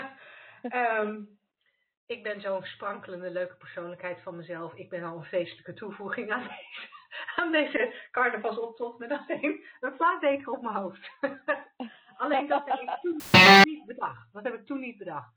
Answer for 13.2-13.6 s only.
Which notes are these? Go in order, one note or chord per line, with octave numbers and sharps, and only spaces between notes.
F#3
G3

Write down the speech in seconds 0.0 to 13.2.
Ehm, ik ben zo'n sprankelende, leuke persoonlijkheid van mezelf. Ik ben al een feestelijke toevoeging aan deze, aan deze carnavalsoptocht met alleen een vlaatbeker op mijn hoofd. alleen dat heb ik toen